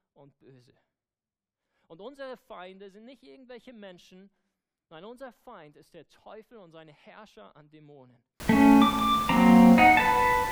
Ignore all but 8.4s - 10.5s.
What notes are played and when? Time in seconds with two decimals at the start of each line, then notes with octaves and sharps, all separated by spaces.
8.49 A3 C#4
8.82 D6
8.99 D6
9.29 F#3 A#3 C4 A#5
9.78 D#4 F#5
9.97 B4 A5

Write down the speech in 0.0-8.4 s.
und Böse. Und unsere Feinde sind nicht irgendwelche Menschen, nein, unser Feind ist der Teufel und seine Herrscher an Dämonen.